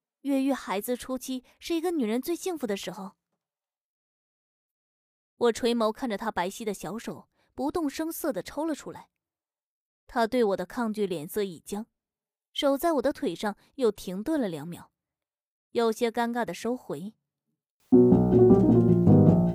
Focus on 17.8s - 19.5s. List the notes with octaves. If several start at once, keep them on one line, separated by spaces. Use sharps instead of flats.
B2 F#3
B1
A#2 F#3
F#4
B1 G3 G4
D#4
A#2 F#3 F#4
F3 F4
A#1
G#2 D#3 G3 B3
A#1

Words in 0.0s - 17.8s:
越狱孩子初期是一个女人最幸福的时候。我垂眸看着他白皙的小手，不动声色的抽了出来。他对我的抗拒脸色一僵，手在我的腿上又停顿了两秒，有些尴尬的收回。